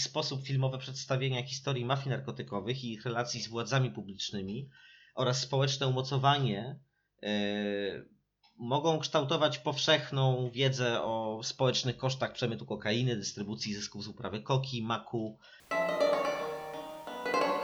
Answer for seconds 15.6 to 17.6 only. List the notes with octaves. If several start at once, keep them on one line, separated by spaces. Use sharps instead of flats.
F3 E5
D#5
D5
D#3
C#5
D5
D#3
D#4
B3
B4
C5
D4 C#5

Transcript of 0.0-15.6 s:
sposób filmowe przedstawienia historii mafii narkotykowych i ich relacji z władzami publicznymi oraz społeczne umocowanie e, mogą kształtować powszechną wiedzę o społecznych kosztach przemytu kokainy, dystrybucji zysków z uprawy koki, maku